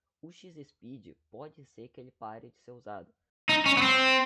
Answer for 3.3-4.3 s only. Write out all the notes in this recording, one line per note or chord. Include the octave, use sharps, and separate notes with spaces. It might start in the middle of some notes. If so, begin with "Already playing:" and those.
D#4
C#4
B3
C4